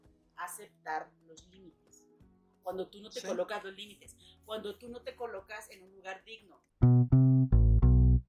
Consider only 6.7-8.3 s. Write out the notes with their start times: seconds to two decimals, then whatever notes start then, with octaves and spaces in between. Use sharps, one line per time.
6.83 B2
7.12 C3
7.52 A1
7.82 B1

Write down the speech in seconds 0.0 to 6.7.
a aceptar los límites. Cuando tú no te Sí. colocas los límites. Cuando tú no te colocas en un lugar digno.